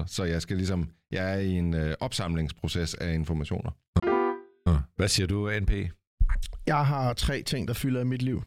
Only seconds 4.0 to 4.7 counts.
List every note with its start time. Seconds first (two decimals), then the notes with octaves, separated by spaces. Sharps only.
4.02 F4
4.07 G4
4.11 B3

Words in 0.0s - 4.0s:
Så jeg skal ligesom... Jeg er i en øh, opsamlingsproces af informationer.